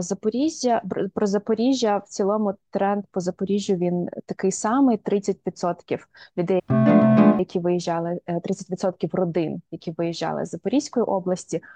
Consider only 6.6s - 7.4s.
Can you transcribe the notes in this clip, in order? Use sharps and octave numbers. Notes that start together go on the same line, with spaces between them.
C3 A3
F3 G#3 B3 D4
C3
F3 G#3 B3 D4